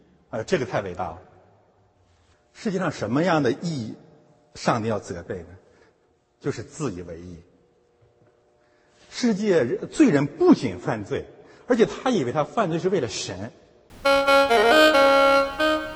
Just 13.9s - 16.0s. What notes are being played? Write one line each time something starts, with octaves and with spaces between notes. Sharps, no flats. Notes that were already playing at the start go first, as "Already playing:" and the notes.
C#4
C#4
A#3
G#3
A#3
D#4
C#4
D#4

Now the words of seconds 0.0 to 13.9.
呃，这个太伟大了。世界上什么样的义，上帝要责备呢？就是自以为意。世界罪人不仅犯罪，而且他以为他犯罪是为了神。